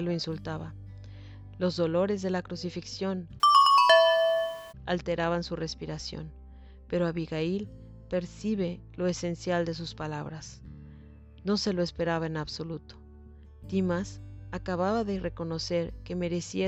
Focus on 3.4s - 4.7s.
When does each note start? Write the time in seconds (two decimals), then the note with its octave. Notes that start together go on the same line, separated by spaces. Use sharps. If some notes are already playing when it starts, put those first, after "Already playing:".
3.43 D6
3.55 C#6
3.66 C#6
3.78 B5
3.89 E5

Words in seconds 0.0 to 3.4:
lo insultaba. Los dolores de la crucifixión